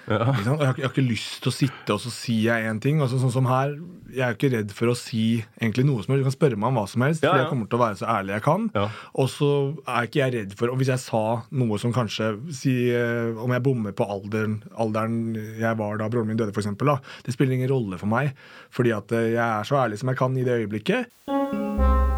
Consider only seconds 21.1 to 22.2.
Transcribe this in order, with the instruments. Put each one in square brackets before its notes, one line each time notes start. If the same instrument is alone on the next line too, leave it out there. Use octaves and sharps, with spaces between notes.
[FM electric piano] C4 [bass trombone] C#4
[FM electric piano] G#3
[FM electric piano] C2 [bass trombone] C4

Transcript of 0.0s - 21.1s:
ikke sant? Og jeg, har, ikke- jeg har ikke lyst til å sitte og så sier jeg én ting. Og sånn som her, Jeg er ikke redd for å si egentlig noe som helst. Du kan spørre meg om hva som helst, Ja, for jeg kommer til å være så ærlig jeg kan. Ja. Og så er ikke jeg redd for Og hvis jeg sa noe som kanskje si, eh, Om jeg bommer på alderen, alderen jeg var da broren min døde, da, Det spiller ingen rolle for meg, fordi at eh, jeg er så ærlig som jeg kan i det øyeblikket.